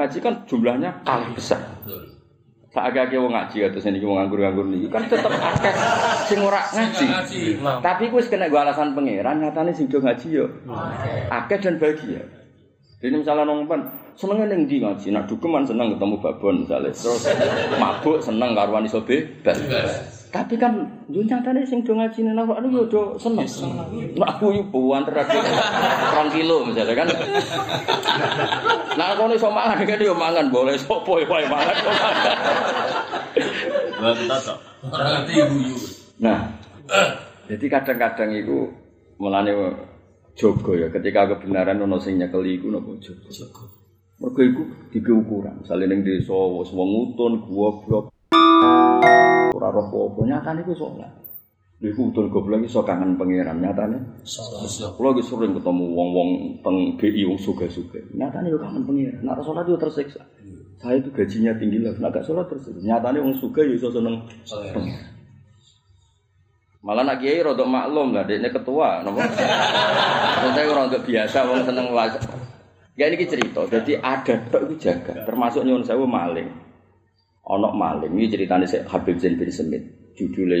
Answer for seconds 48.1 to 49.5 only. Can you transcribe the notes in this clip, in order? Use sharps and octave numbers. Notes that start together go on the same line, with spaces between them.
E4 D6 D#6
B2
E3 F5 A#6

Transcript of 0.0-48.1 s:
ngaji kan jumlahnya kalah besar. Betul. Saake-ake wong ngaji atau sing iki wong nganggur-nganggur niki kan tetep akeh sing ora ngaji. Tapi kuwi kena gua alasan pangeran, nyatane sing do ngaji yo akeh dan bahagia. Jadi misalnya nongpen, senengnya neng di ngaji, nak dukeman seneng ketemu babon misalnya, terus mabuk seneng karuan iso bebas. Tapi kan yo nyatane sing do ngaji nang aku anu yo do seneng. Nak aku yo buan terakhir 2 kilo misalnya kan. Nah, kono iso mangan kan yo mangan boleh sapa yo wae mangan. guyu. Nah, jadi kadang-kadang itu mulane jogo ya ketika kebenaran ono sing nyekeli iku napa jogo. Mergo iku dike ukuran. Misale ning desa wis wong utun, goblok